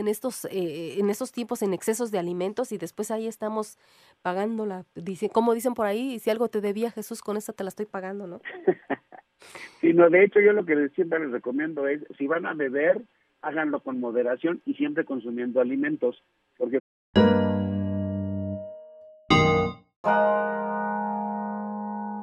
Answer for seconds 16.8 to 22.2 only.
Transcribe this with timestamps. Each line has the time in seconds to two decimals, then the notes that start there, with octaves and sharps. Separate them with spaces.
17.16 G2 A#3 B4 D#5
19.30 A#1 F#2 D#3 A#4 G5 C6
20.04 F3 G#3 A#4 F#5